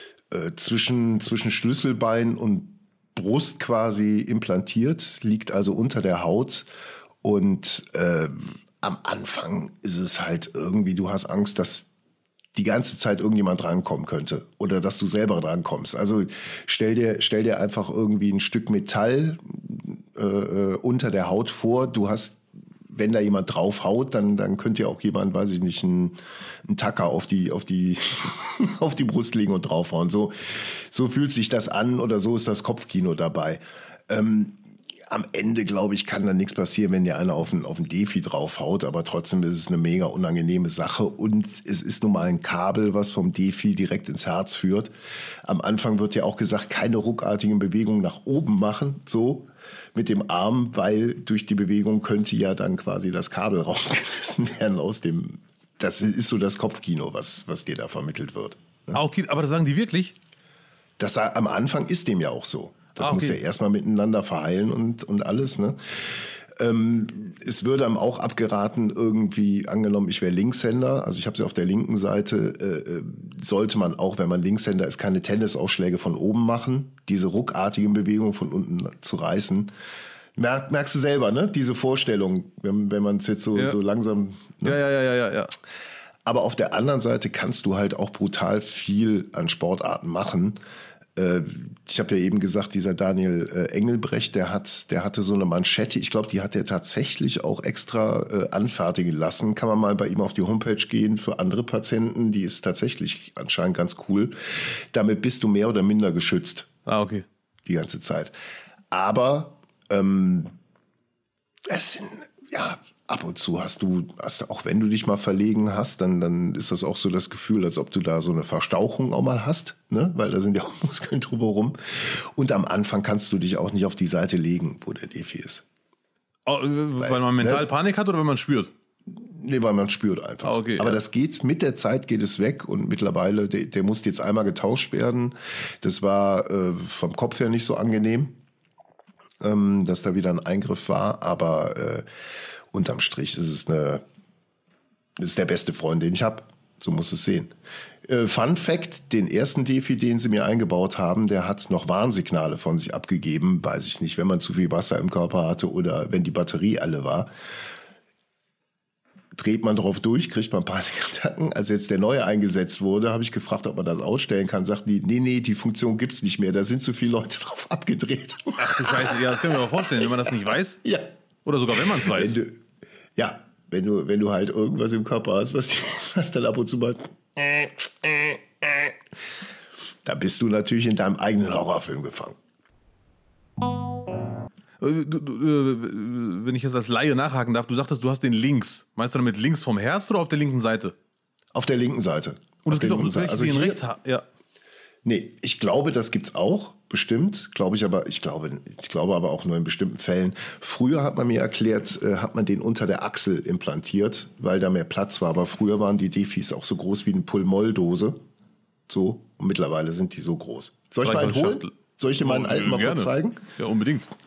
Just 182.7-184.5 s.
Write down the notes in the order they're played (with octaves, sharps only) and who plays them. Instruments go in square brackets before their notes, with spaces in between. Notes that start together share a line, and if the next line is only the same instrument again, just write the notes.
[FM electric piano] G#1 B3
[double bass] G#1 A#2 [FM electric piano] F#3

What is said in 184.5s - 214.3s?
Äh, äh, wenn ich jetzt als Laie nachhaken darf, du sagtest, du hast den links. Meinst du damit links vom Herz oder auf der linken Seite? Auf der linken Seite. Und es gibt auch welche, also die in rechts haben. Ja. Nee, ich glaube, das gibt's auch, bestimmt. Glaube ich aber, ich glaube, ich glaube aber auch nur in bestimmten Fällen. Früher hat man mir erklärt, äh, hat man den unter der Achsel implantiert, weil da mehr Platz war. Aber früher waren die Defis auch so groß wie eine Pulmoldose. So. Und mittlerweile sind die so groß. Soll ich mal einen holen? Soll ich dir meinen alten mal kurz zeigen? Ja, unbedingt.